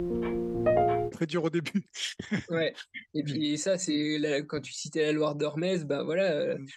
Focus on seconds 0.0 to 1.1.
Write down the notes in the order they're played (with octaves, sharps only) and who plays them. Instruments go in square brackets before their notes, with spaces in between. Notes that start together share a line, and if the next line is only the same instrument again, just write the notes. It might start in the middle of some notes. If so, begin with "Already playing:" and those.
Already playing: [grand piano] F3
A#3
F3
A#2
[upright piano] D#5
[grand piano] G#4 [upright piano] F5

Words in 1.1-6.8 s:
très dur au début. ouais. Et puis ça, c'est quand tu citais la Loire d'Hormèse, bah voilà, euh, mm.